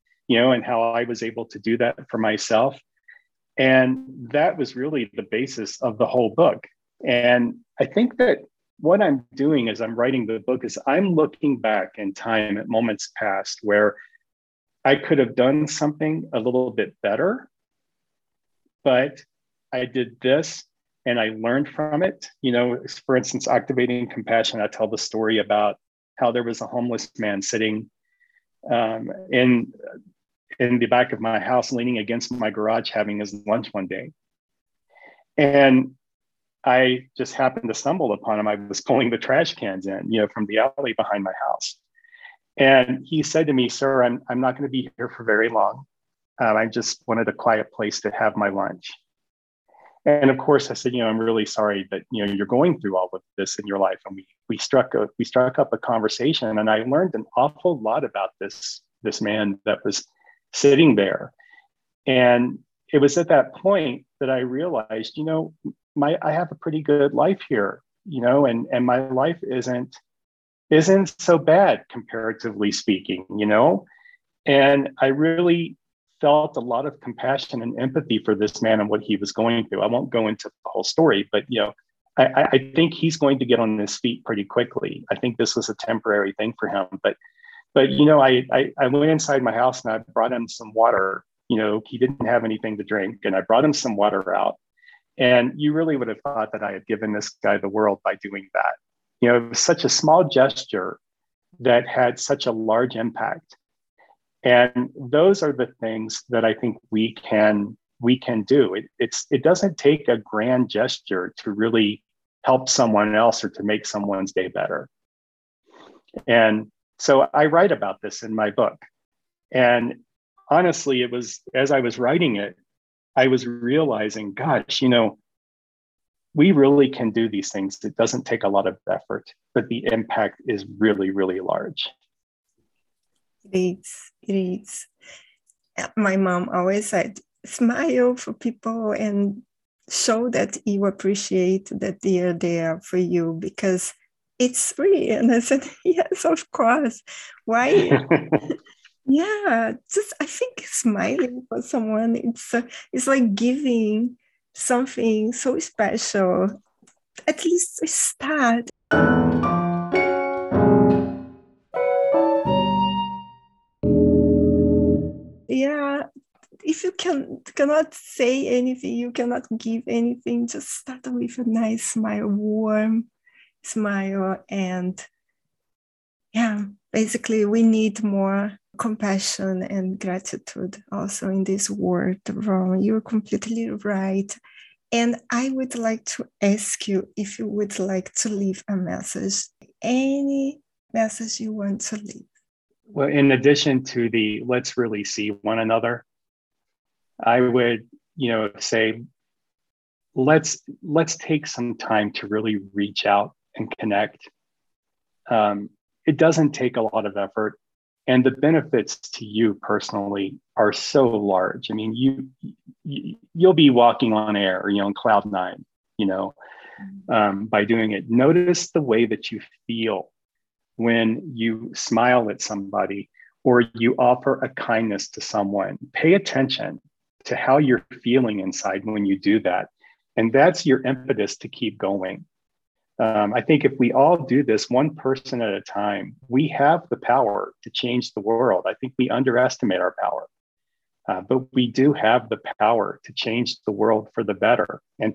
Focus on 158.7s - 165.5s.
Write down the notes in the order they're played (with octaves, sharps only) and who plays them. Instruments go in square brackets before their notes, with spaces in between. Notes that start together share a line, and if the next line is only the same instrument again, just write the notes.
[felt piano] G#1 E2 D#3 A4 E5 F#6
F3 D6
C#4 F#4 C#7
C2 F2 A#2 G3 G#3
[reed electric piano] B4 E5 [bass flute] C#5 [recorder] F#5
[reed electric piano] E4 D5 [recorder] A5
[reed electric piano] D2 B2 G3 [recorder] A#5
[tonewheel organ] E2 B2 D#3 G#3 D4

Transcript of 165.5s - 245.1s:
Yeah, if you can cannot say anything, you cannot give anything, just start with a nice smile, warm smile, and yeah, basically, we need more compassion and gratitude also in this world, Ron. You're completely right. And I would like to ask you if you would like to leave a message, any message you want to leave. Well, in addition to the let's really see one another, I would, you know, say let's let's take some time to really reach out and connect. Um, it doesn't take a lot of effort, and the benefits to you personally are so large. I mean, you, you you'll be walking on air, or you know, on cloud nine, you know, um, by doing it. Notice the way that you feel when you smile at somebody or you offer a kindness to someone. Pay attention to how you're feeling inside when you do that. And that's your impetus to keep going. Um, I think if we all do this one person at a time, we have the power to change the world. I think we underestimate our power. Uh, but we do have the power to change the world for the better and